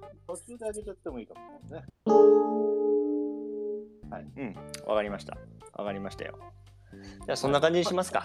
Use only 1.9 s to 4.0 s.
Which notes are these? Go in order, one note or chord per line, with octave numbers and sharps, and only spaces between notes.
A3 D4 G#4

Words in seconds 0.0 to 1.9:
途中で上げちゃってもいいかもね。